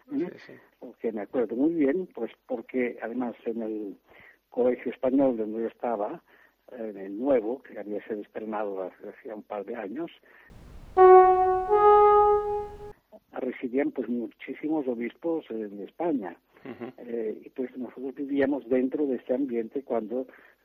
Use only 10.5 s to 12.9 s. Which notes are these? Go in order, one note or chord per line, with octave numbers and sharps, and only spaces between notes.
F#4
G#4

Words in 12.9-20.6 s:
residían pues muchísimos obispos en España. Eh, y pues nosotros vivíamos dentro de este ambiente cuando,